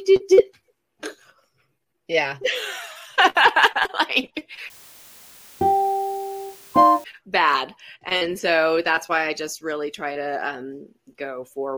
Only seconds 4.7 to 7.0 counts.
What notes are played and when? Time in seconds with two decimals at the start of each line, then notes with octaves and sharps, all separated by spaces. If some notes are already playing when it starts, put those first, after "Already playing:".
5.61 G4
6.76 D#4 D5 F5 C6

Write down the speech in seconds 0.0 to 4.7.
do do. Yeah. like